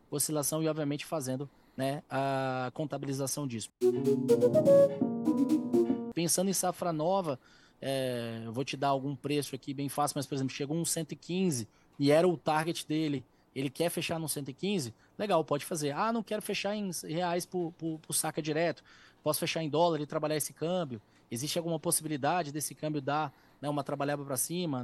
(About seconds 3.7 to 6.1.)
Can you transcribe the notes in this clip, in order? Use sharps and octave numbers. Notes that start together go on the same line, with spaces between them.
B2 F#4
C#3
B2 G#4
A#2 A#4
A#2 B4
D#3 D#5
F3 C#5
G#3
A#3
B3 D#4
C#4
B3 D#4
A#3 F4
A#3